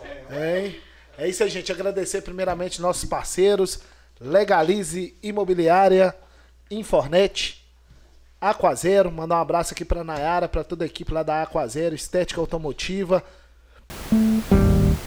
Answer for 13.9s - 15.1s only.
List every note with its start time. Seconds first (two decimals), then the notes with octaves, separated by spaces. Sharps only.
14.12 A3
14.51 D1 G#1 D#2 G3